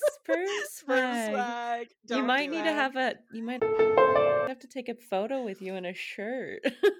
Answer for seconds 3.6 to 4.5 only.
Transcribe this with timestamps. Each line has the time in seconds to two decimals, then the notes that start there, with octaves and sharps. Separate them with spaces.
3.62 A4
3.79 A4
3.98 C5
4.15 D5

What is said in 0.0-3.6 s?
sperm Sperm swag. swag. You might need it. to have a. You might